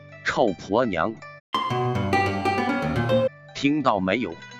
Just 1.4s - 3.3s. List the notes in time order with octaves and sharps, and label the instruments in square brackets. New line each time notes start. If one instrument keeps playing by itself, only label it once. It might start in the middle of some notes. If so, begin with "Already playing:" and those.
[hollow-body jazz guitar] C6
B2
G2
G4
G2
G4
B3
C#4
D#2
A#2
C5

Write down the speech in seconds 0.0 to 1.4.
：“臭婆娘，